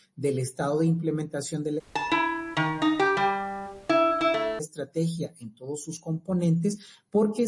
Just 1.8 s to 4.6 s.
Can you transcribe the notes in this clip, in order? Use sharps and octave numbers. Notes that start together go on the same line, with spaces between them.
A5
E4
D#3
D#4
G4
G3
E4
E4
A3